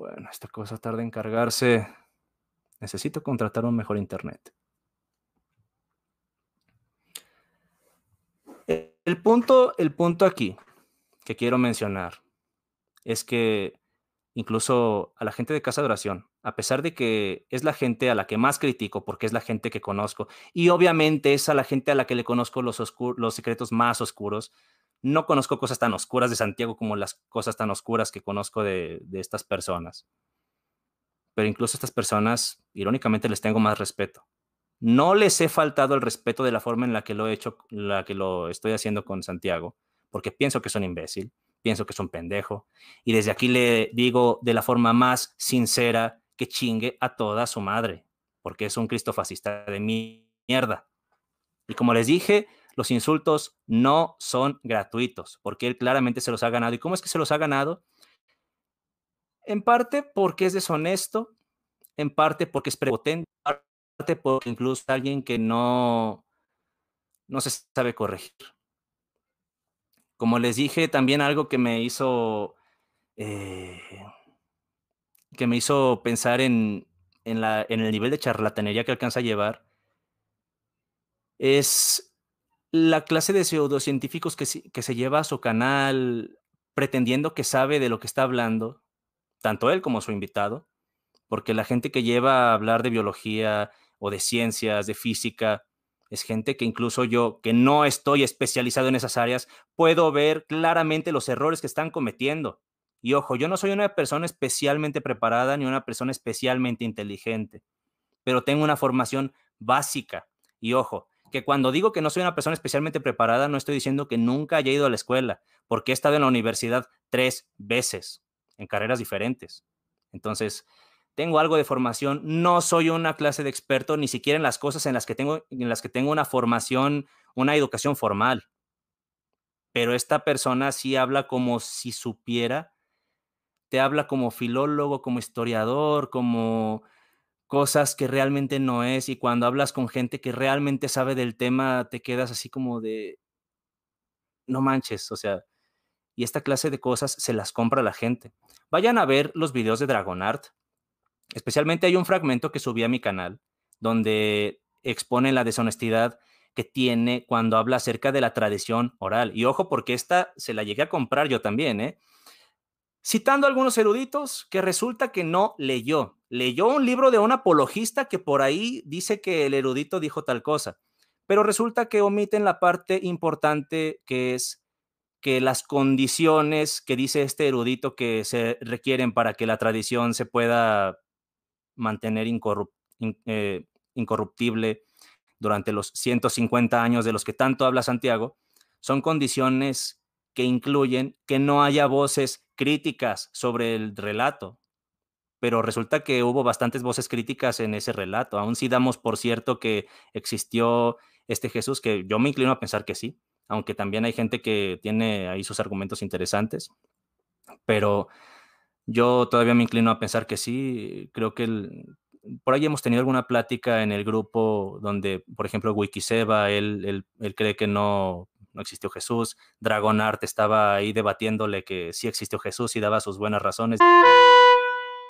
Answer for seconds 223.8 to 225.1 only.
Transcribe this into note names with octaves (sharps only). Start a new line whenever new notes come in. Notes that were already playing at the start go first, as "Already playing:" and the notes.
Already playing: F4
B4